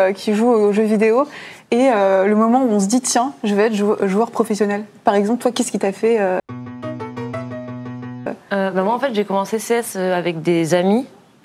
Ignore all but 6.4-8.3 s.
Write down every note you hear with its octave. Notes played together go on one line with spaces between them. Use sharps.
B2
B2
B2 D#4
B2 A4
B2 A#4
B2 E5
B2 D#5
B2
B2
B2